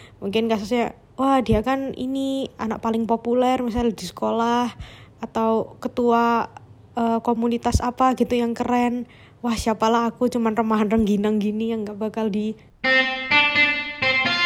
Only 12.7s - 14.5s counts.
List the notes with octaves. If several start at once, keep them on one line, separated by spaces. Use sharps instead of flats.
C4
D4
D4
C4
F4